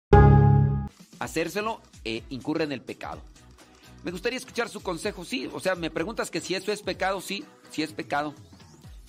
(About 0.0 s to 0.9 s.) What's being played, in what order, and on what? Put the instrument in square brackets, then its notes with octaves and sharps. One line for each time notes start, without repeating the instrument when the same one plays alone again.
[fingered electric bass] C#2 G#2 [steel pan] G#4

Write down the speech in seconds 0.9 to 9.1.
hacérselo eh, incurre en el pecado. Me gustaría escuchar su consejo, sí, o sea, me preguntas que si eso es pecado, sí, sí es pecado.